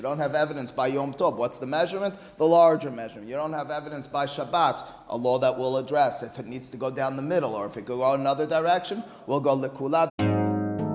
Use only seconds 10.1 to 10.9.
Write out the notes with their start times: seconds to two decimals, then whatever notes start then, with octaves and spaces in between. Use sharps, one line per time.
10.19 G#2 F#3 C4 D#4
10.79 D#3 A3 D#4 A4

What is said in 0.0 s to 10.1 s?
You don't have evidence by Yom Tov. What's the measurement? The larger measurement. You don't have evidence by Shabbat, a law that we'll address if it needs to go down the middle or if it could go another direction, we'll go lekula.